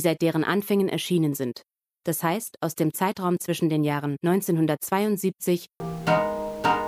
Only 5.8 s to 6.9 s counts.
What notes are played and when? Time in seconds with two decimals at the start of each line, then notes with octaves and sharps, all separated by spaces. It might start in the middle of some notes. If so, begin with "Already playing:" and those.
Already playing: E3 A#3 G4
6.07 G#3 B3 D#4 A#4
6.64 G#3 B3 D#4 A#4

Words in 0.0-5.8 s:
seit deren Anfängen erschienen sind. Das heißt, aus dem Zeitraum zwischen den Jahren 1972